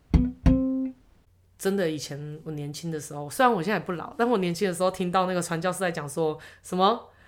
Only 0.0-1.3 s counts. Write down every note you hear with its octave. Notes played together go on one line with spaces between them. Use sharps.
B3
C4